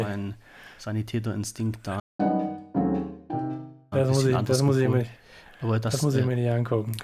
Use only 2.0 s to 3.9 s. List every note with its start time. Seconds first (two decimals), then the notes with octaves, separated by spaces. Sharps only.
2.19 F#2 D#3 G3 B3 D#4 F#5
2.74 D#2 C#3 F#3 A3 C4
3.30 C3 D#3 G5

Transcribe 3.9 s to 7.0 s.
ein Das muss ich, das muss ich, mir, aber das, das muss ich äh, mir nicht angucken.